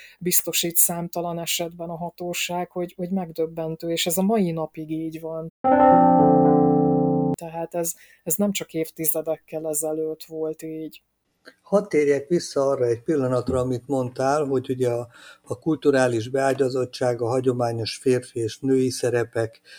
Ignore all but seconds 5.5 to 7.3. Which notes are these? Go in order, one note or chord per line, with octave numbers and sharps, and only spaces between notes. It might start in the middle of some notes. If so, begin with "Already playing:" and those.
C4
D4
C4
F3
D3
D3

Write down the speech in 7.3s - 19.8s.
tehát ez, ez nem csak évtizedekkel ezelőtt volt így. Hadd térjek vissza arra egy pillanatra, amit mondtál, hogy ugye a, a kulturális beágyazottság, a hagyományos férfi és női szerepek